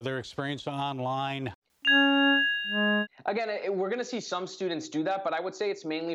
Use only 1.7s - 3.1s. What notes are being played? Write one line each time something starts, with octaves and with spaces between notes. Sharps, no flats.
C#4 G#6 F7
G#3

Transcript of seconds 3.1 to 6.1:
Again, we're going to see some students do that, but I would say it's mainly